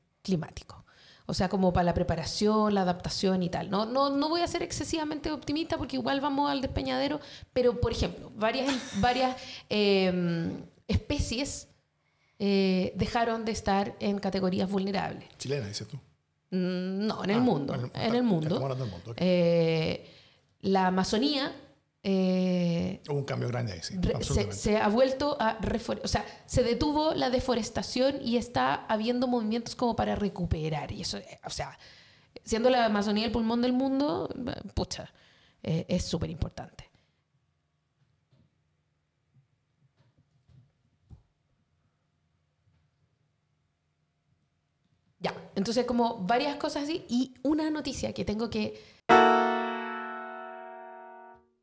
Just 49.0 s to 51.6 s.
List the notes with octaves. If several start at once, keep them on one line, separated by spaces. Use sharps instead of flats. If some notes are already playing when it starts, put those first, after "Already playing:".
A#3 E4 F#4 A4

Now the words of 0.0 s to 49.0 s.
climático. O sea, como para la preparación, la adaptación y tal. No, no, no voy a ser excesivamente optimista porque igual vamos al despeñadero, pero por ejemplo, varias, varias eh, especies eh, dejaron de estar en categorías vulnerables. Chilena, dices tú. Mm, No, en el Ah, mundo. en el- En el mundo. estamos del mundo, ok. Eh, la Amazonía eh, Hubo un cambio grande ahí, sí. re- se, se ha vuelto a. O sea, se detuvo la deforestación y está habiendo movimientos como para recuperar. Y eso, eh, o sea, siendo la Amazonía el pulmón del mundo, eh, pucha, eh, es súper importante. Ya, entonces como varias cosas así y una noticia que tengo que...